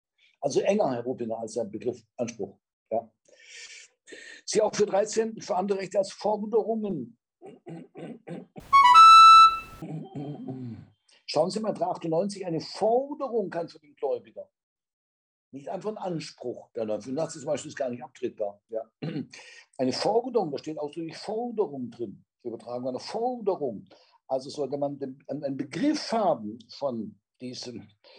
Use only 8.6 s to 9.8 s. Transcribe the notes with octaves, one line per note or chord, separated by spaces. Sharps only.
C#6
B5
E6